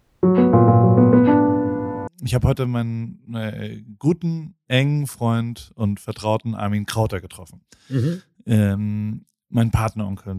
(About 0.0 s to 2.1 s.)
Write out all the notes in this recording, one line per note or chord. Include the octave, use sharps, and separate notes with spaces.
F#3
B3
A#2
A#2
F#3
B3
B3
D4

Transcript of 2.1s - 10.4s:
ich habe heute meinen äh, guten, engen Freund und Vertrauten Armin Krauter getroffen. Mhm. Ähm, mein Partneronkel.